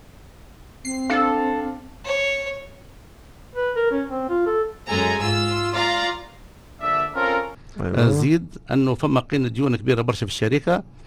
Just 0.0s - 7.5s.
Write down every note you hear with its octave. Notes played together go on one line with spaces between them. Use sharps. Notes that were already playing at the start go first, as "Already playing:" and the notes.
C4 C7
D4 A4 F5
C#5
B4
A#4
C#4
C4
F4
A4
F#2 G#3 A4 G#5 A#5
G#2 F4 E6
F4 D5 F5 A#5
A#1 D3 D4 D5 E5
C4 C#4 F4 A4 A#4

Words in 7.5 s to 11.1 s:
أيوة. زيد أنه فما قيمة ديون كبيرة برشا في الشركة.